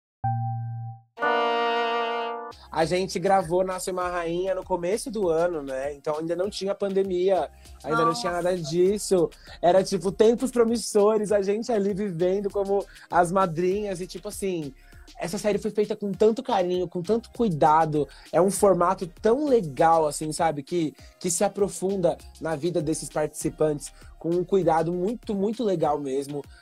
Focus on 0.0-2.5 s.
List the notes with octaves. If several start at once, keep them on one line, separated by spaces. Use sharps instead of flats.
A#2 G5
A#3 B3 D4 E5 A#5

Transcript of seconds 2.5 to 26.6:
a gente gravou Nasce uma Rainha no começo do ano, né? Então ainda não tinha pandemia, ainda Nossa. não tinha nada disso. Era tipo tempos promissores, a gente ali vivendo como as madrinhas e tipo assim essa série foi feita com tanto carinho, com tanto cuidado. É um formato tão legal, assim, sabe? Que, que se aprofunda na vida desses participantes com um cuidado muito, muito legal mesmo.